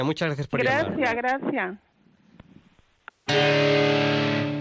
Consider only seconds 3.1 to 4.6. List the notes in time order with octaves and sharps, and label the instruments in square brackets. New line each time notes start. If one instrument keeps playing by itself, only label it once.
[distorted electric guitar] A2 D#4 [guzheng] D3 [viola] G#4